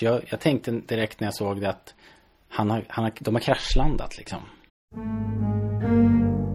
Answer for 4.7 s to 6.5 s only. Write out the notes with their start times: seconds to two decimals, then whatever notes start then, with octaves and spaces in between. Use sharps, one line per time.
4.94 G#1 G#2 A3
5.38 G#3
5.82 G1 G2 A#3